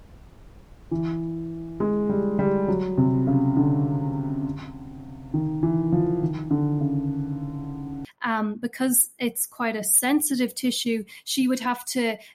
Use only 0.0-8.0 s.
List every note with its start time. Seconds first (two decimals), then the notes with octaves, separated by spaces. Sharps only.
0.91 E3
1.80 G#3
2.09 G3
2.39 G3
2.68 F#3
2.98 C3
3.27 C#3
3.56 D3
5.34 D#3
5.63 E3
5.92 F3
6.22 D#3
6.51 D3
6.81 C#3